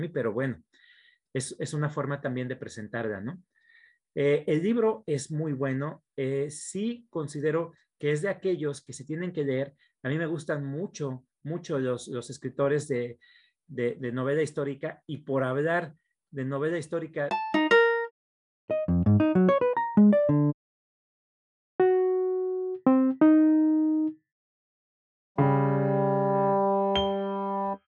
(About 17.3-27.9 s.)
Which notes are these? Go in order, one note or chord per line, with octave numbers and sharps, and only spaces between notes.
A5
D#4
A#4
D#5
F2
G#2
D#4
F#3
C#5
B4
A#5
G#3
D5
D3
F#4
C4
D#4
C#3 G3
G7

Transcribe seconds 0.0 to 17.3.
mí, pero bueno, es, es una forma también de presentarla, ¿no? Eh, el libro es muy bueno, eh, sí considero que es de aquellos que se tienen que leer. A mí me gustan mucho, mucho los, los escritores de, de, novela histórica y por hablar de novela histórica